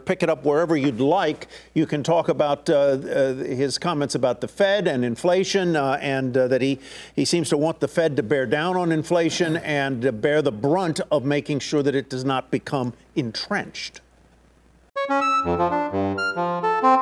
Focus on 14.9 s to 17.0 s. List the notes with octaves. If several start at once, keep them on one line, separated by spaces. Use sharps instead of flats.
C#5
C#4
E6
F2
F3
D4
G2
F6
F3
A4
C4